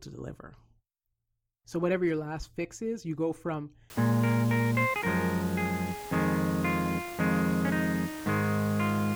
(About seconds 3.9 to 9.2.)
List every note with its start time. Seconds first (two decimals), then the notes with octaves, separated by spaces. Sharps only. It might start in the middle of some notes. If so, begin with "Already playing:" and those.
3.97 A#2 G#3
4.23 A#4
4.51 A#4
4.77 C5
4.96 G#4
5.03 F#2 F3 G#3 A#4
5.57 G#4
6.11 F2 D#3 G#3
6.64 F4
7.19 F2 D#3 G#3
7.65 C#4
7.72 D#4
8.26 G#2 D#3 G#3
8.80 F4